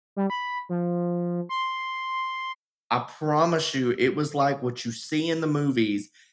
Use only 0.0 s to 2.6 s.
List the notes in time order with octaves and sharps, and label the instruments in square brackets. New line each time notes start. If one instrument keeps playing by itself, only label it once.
[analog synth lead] G3
B5
F3
C6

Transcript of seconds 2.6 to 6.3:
I promise you, it was like what you see in the movies